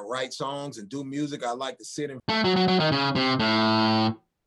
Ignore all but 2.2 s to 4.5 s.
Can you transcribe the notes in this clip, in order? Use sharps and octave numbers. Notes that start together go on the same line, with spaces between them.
A3
F#3
F#3
F#3
D#3
C#3
C3
A2